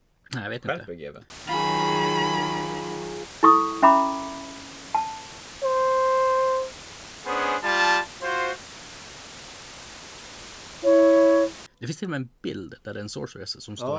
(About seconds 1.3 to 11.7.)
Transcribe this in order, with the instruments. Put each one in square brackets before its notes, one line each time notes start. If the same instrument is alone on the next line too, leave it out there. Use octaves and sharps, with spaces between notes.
[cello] D#3 F#3 [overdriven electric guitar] F4 G#4 [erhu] B5
[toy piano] E4 A4 C#6 D#6
C#4 E5 A#5 B5 D6
A5
[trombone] C5
[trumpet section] B3 C#4 D4 G#4 C5
G3 F4 A5
F4 F#4 C5
[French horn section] E4 [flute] C#5